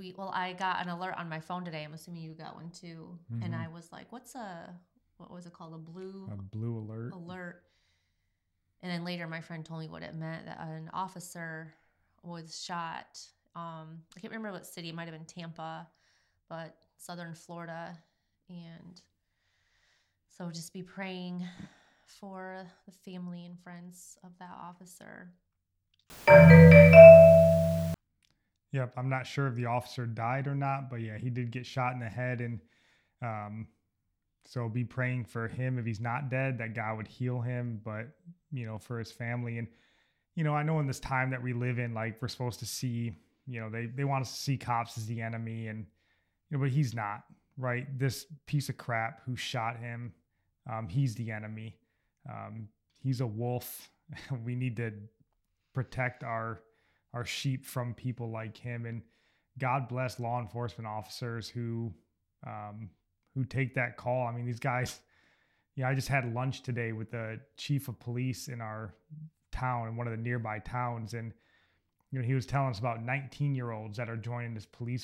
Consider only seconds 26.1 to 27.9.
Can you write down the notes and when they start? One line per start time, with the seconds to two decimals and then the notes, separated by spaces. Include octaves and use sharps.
26.27 F#2 C#3 E3 D5
26.50 B4
26.72 D5
26.93 E5